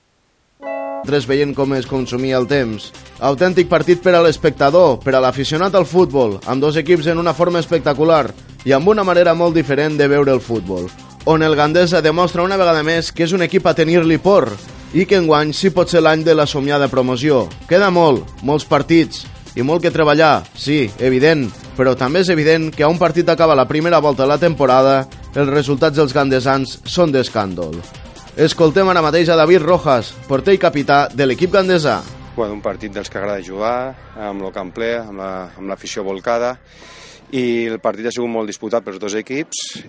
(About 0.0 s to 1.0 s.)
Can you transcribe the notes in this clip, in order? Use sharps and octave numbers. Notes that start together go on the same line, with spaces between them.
C#4 B4 E5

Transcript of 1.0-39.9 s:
tres veient com es consumia el temps. Autèntic partit per a l'espectador, per a l'aficionat al futbol, amb dos equips en una forma espectacular i amb una manera molt diferent de veure el futbol, on el Gandesa demostra una vegada més que és un equip a tenir-li por i que enguany sí pot ser l'any de la somiada promoció. Queda molt, molts partits i molt que treballar, sí, evident, però també és evident que a un partit acaba la primera volta de la temporada, els resultats dels gandesans són d'escàndol. Escoltem ara mateix a David Rojas, porter i capità de l'equip gandesà. bueno, un partit dels que agrada jugar, amb el camp ple, amb l'afició la, volcada, i el partit ha sigut molt disputat pels dos equips.